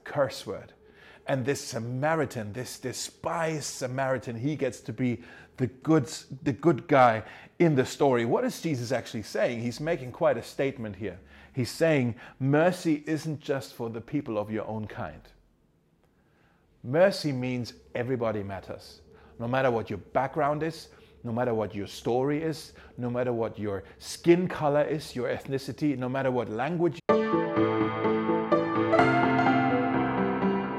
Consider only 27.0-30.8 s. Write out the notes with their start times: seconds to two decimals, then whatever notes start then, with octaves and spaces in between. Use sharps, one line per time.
27.09 A3 D5
27.32 E3
27.56 A2
27.81 A2
28.04 A3
28.28 E3
28.51 E3 D5
28.75 A2
28.93 E5
28.99 C3 F5
29.23 C3
29.38 F5
29.46 C3 G5
29.70 B3
29.94 C2
30.17 G3
30.42 G3